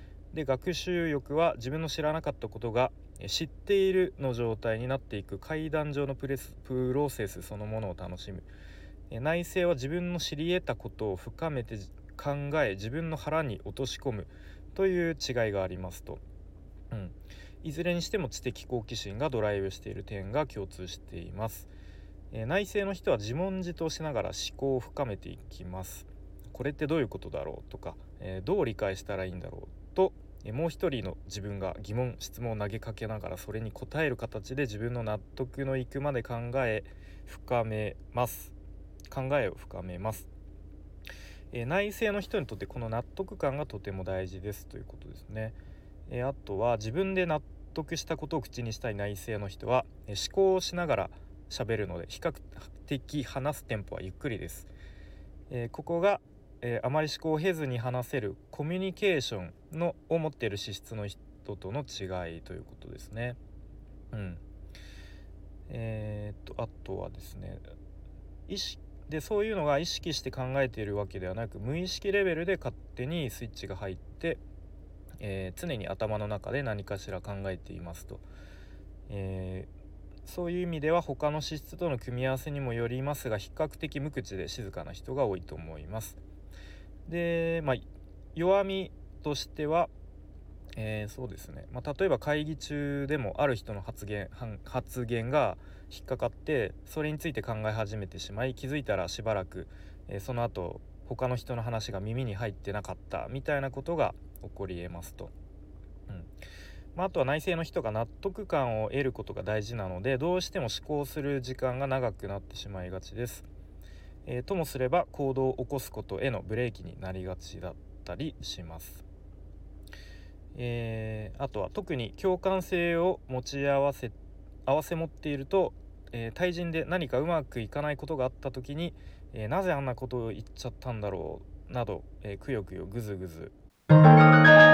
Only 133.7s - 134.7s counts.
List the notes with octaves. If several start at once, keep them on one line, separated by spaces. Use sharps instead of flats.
D#3 C5 A#5
A#3 A4 C#5 G5
D#6 F6 A#6 C#7
D#6 F#6
D#5 A#5 G6 G#6
G#5 G#6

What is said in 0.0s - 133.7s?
で学習欲は自分の知らなかったことが知っているの状態になっていく。階段上のプレスプロセスそのものを楽しむ。内省は自分の知り得たことを深めて考え自分の腹に落とし込む。という違いがありますと、うん、いずれにしても知的好奇心がドライブしている点が共通しています。え、内政の人は自問自答しながら思考を深めていきます。これってどういうことだろうとか、え、どう理解したらいいんだろうと、え、もう一人の自分が疑問質問を投げかけながらそれに答える形で自分の納得のいくまで考え深めます。考えを深めます、え内政の人にとってこの納得感がとても大事ですということですね、えあとは自分で納得したことを口にしたい内政の人は、え思考をしながら喋るので比較的話すテンポはゆっくりです。えー、ここが、えー、あまり思考を経ずに話せるコミュニケーションのを持っている資質の人との違いということですね。うん。えー、っとあとはですね意識でそういうのが意識して考えているわけではなく無意識レベルで勝手にスイッチが入って、えー、常に頭の中で何かしら考えていますと。えーそういう意味では他の資質との組み合わせにもよりますが比較的無口で静かな人が多いと思います。で、まあ、弱みとしては、えー、そうですね、まあ、例えば会議中でもある人の発言発言が引っかかってそれについて考え始めてしまい気づいたらしばらく、えー、その後他の人の話が耳に入ってなかったみたいなことが起こりえますと。うんまあ、あとは内政の人が納得感を得ることが大事なのでどうしても思考する時間が長くなってしまいがちです。えー、ともすれば行動を起こすことへのブレーキになりがちだったりします。えー、あとは特に共感性を持ち合わせ合わせ持っていると、えー、対人で何かうまくいかないことがあった時に、えー、なぜあんなことを言っちゃったんだろうなど、えくよくよぐずぐず